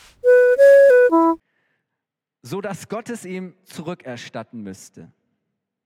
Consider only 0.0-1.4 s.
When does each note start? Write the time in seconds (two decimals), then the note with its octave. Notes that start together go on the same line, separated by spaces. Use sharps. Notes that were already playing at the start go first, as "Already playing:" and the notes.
0.25 B4
0.58 C#5
0.90 B4
1.11 E4